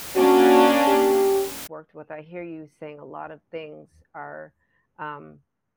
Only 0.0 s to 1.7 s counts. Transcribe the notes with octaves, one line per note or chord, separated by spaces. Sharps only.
A#3 C#4 D4 F#4
G4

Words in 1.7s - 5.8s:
worked with i hear you saying a lot of things are um